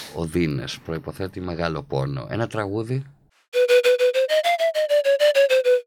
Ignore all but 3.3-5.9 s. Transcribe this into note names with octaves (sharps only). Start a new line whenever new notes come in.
B4
B4
B4
B4
C5
D#5
F5
E5
D#5
D5
C#5
D5
C#5
C5
B4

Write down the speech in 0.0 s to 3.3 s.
οδύνες, προϋποθέτει μεγάλο πόνο. Ένα τραγούδι